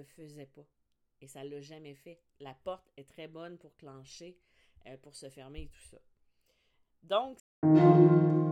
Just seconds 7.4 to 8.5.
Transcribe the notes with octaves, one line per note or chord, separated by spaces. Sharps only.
D#3 D#4
F3
F4
F3
F3 F4